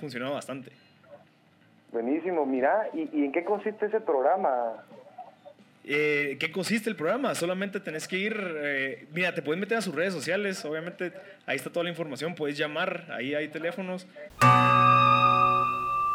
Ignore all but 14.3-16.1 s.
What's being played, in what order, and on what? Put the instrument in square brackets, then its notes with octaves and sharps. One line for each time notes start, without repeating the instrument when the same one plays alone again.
[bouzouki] B2 F#3 [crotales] D6 [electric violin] D#6